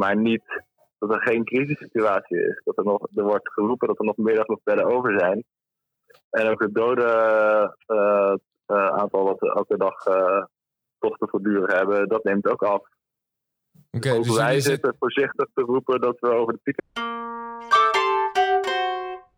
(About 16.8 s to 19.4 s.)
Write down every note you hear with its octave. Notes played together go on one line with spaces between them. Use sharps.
A#3
A4 E5 D6 G6
G4 A4 A5 C6
G4 F#5
F#4 C5